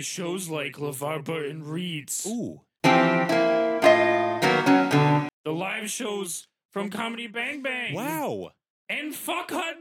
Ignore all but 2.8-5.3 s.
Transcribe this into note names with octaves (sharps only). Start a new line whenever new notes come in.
E3 F3 C4 G4
A#3 E4
A2 F4 D#5
D#3 F#3 A#3 B3 F#4
F#3 C#4
B2 D3